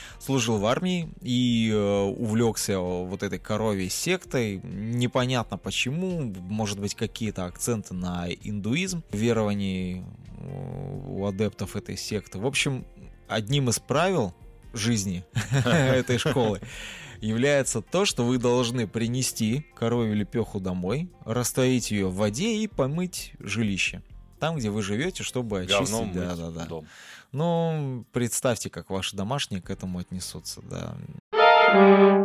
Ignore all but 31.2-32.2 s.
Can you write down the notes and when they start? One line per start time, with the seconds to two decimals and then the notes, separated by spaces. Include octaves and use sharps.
31.35 A4 A#4 D#5 F5
31.72 G3 G#3